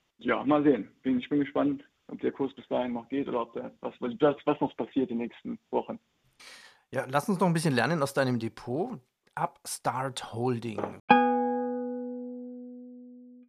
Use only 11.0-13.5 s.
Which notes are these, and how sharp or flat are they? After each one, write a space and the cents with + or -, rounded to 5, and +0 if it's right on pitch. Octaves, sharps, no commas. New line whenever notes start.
B3 +0 G#5 -15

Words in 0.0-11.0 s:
Ja, mal sehen. Bin, ich bin gespannt, ob der Kurs bis dahin noch geht oder ob der, was, was, was noch passiert in den nächsten Wochen. Ja, lass uns noch ein bisschen lernen aus deinem Depot. Upstart Holding.